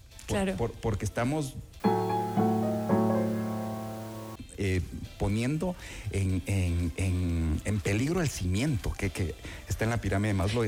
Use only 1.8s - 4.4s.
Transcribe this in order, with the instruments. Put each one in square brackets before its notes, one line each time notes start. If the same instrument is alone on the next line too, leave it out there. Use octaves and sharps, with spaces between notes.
[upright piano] A2 F#3 A3 G#5
G#5
A2 F#3 A3 F#5
D#5
A2 F#3 A3 C#5
C#5
C5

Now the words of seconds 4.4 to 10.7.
eh, poniendo en, en- en- en peligro el cimiento que, que está en la pirámide de Maslow.